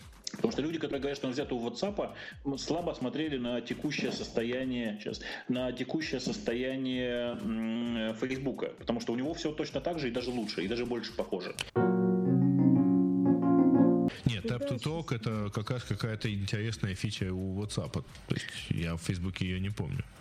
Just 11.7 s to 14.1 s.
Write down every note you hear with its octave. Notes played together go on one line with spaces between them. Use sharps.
A#2 F#3 F#4 A#4
C3 F#3 C4
C#4
C4 D#4
A#2 F#3 C#4 F4
A#2 F3 C#4
C#4 F4
C4 D#4
A#2 F3 C#4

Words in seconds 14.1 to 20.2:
Нет, Tap to Talk это как раз какая-то интересная фича у WhatsApp. То есть я в Фейсбуке ее не помню.